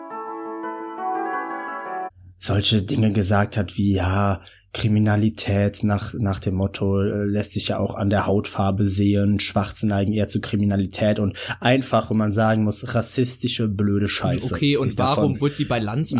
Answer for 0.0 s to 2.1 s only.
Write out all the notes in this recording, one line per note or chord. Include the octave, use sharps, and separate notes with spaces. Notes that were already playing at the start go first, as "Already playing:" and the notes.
Already playing: C#4 E4
A3 A4
E4
A3
A3 B4
E4
A3 F#4
E4 G4
C#5
C#4 B4
C#4 C#5
C#4 E5
F#3 D5